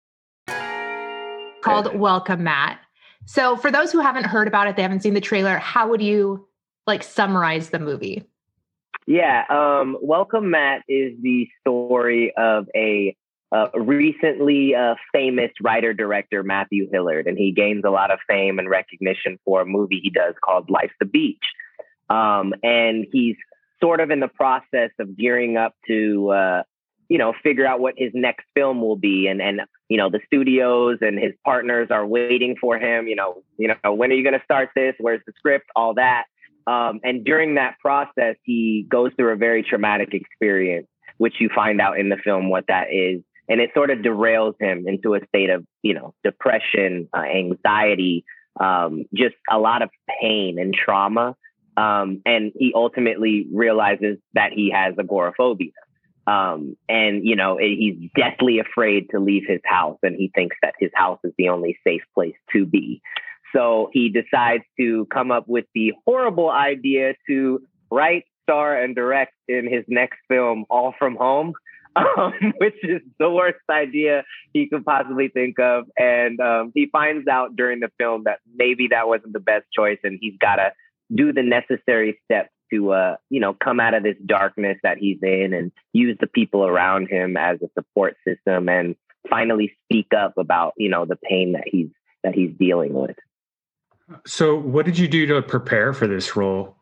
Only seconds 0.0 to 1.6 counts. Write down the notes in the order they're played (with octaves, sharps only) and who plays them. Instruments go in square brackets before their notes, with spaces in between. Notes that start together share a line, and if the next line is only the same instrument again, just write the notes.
[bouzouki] A#3 D4 G#4 [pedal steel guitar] F#4 B4 [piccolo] G#6
[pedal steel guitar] F5 A#5 [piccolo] D7
[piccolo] F7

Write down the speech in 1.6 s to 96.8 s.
called Welcome Matt. So for those who haven't heard about it, they haven't seen the trailer, how would you like summarize the movie? Yeah, um, Welcome Matt is the story of a recently uh, famous writer director Matthew Hillard, and he gains a lot of fame and recognition for a movie he does called Life's a Beach. Um, and he's sort of in the process of gearing up to, uh, you know, figure out what his next film will be. And, and, you know, the studios and his partners are waiting for him, you know, you know, when are you going to start this? Where's the script? All that. Um, and during that process, he goes through a very traumatic experience, which you find out in the film what that is. And it sort of derails him into a state of, you know, depression, uh, anxiety, um, just a lot of pain and trauma. Um, and he ultimately realizes that he has agoraphobia. Um, and, you know, he's deathly afraid to leave his house and he thinks that his house is the only safe place to be. So he decides to come up with the horrible idea to write, star, and direct in his next film, All From Home. Um, which is the worst idea he could possibly think of. And um, he finds out during the film that maybe that wasn't the best choice, and he's got to do the necessary steps to uh, you know come out of this darkness that he's in and use the people around him as a support system and finally speak up about you know the pain that he's that he's dealing with. So what did you do to prepare for this role?